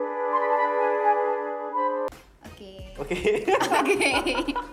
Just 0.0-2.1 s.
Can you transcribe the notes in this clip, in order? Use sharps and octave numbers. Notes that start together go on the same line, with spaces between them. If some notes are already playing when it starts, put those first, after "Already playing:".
Already playing: D4 G#4 B4
C6
B5
A5
B5
G#5
G#5
A5
D4 G#4 C5 B5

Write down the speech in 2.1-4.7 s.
Oke. Oke. Oke.